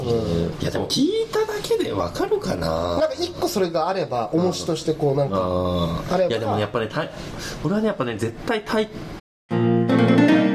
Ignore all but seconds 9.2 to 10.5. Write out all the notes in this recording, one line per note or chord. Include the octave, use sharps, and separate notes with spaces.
A#2 F3 A#3
A#2 F3 A3 C4
A#3
C4
D4
C3 G3 A#3 D#4